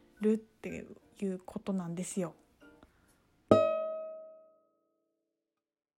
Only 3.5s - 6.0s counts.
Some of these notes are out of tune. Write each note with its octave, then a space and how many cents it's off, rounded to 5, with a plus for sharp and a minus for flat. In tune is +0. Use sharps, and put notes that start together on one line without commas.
D#5 +35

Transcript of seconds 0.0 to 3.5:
るっていうことなんですよ。